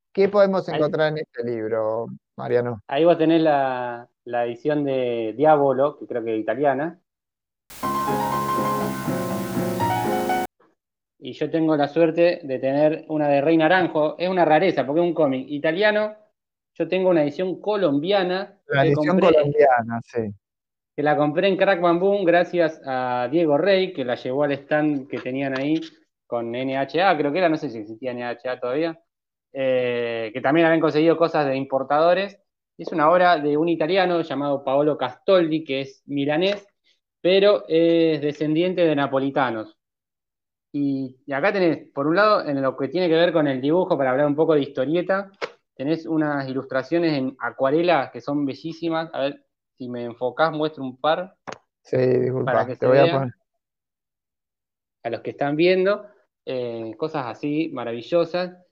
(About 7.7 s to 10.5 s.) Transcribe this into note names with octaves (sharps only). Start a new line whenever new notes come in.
C#2 C6
C6
C#3 G#3 C4 G#5
A#5
C#2 C6
C6
C#3 G#3 C4
C6
C2
A#2 F#3 C4
C2
A#2 F#3 C4
A#1 A#5
F#5
G#5
A#2 G#3 C4
F#5
F#5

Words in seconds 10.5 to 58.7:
Y yo tengo la suerte de tener una de Rey Naranjo. Es una rareza porque es un cómic italiano. Yo tengo una edición colombiana La edición compré, colombiana, sí. que la compré en Crack Bamboo gracias a Diego Rey, que la llevó al stand que tenían ahí con NHA, creo que era, no sé si existía NHA todavía, eh, que también habían conseguido cosas de importadores. Es una obra de un italiano llamado Paolo Castoldi, que es milanés, pero es descendiente de napolitanos. Y, y acá tenés, por un lado, en lo que tiene que ver con el dibujo, para hablar un poco de historieta, tenés unas ilustraciones en acuarela que son bellísimas. A ver, si me enfocás, muestro un par Sí, disculpa, para que te se voy a vea poner. a los que están viendo, eh, cosas así maravillosas.